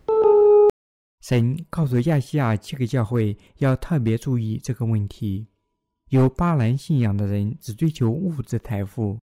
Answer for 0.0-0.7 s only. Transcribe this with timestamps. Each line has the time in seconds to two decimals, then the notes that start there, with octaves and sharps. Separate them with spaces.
0.09 A4
0.24 G#4